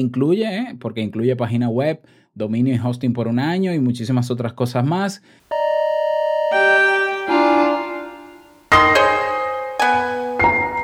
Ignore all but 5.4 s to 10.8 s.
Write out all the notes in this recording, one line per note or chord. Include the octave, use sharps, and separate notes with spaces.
D5 D#5 A#5
G4 G5
D4 E4 F4 G#5 A#5
D#3 C6 D#6 A#6 C7
G#4 C5 C#5
B3 G#5
A#5 C7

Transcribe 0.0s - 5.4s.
incluye, ¿eh? porque incluye página web, dominio y hosting por un año y muchísimas otras cosas más.